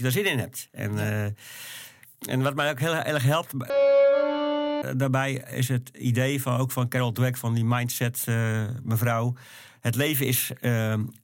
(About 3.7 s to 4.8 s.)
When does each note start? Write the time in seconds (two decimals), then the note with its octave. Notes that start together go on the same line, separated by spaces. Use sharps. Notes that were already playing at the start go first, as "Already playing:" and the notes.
Already playing: C#4 C#5
4.12 D4 D5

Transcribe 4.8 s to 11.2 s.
daarbij is het idee van, ook van Carol Dweck van die mindset eh, mevrouw. Het leven is, eh,